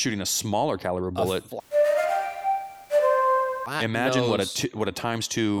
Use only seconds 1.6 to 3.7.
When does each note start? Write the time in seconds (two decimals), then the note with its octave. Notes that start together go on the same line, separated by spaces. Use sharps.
1.72 D5
1.84 D#5
1.96 F5
2.08 G5
2.91 D5
3.01 C5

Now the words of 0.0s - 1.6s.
shooting a smaller caliber bullet,